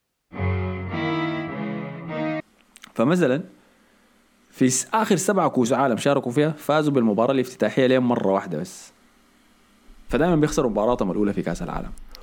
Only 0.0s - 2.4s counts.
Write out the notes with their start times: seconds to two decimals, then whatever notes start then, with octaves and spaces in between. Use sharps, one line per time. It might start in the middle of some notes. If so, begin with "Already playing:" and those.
0.33 F#2 C#3 F#3
0.91 D#3 A#3 E4
1.49 C#3 E3 G#3
2.08 D#3 A#3 D#4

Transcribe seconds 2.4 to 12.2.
فمثلا في آخر سبعة كوس عالم شاركوا فيها فازوا بالمباراة الافتتاحية لين مرة واحدة بس. فدائما بيخسروا مباراتهم الأولى في كأس العالم.